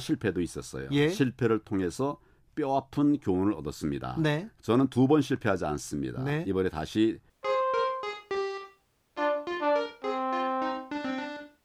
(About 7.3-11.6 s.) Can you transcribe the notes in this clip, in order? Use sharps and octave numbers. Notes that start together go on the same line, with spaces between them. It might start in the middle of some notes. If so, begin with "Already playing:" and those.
G#4 C5
A#4
G#4
G4
D4 F4
F4
D4
A#4
C4 G#4
F4
D#4
D4
C4
D4